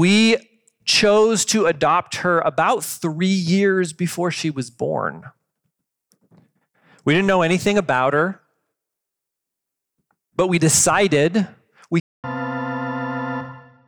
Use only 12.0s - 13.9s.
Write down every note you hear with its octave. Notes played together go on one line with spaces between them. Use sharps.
C3 B3 F5 A5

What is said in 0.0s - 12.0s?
we chose to adopt her about three years before she was born. We didn't know anything about her. But we decided, we